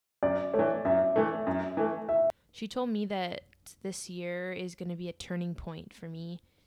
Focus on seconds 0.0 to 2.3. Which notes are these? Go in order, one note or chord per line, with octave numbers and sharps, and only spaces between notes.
F#2 D5
A3 C#5
E3
F#2 E5
E3 A3
F#2
E3 A3
E5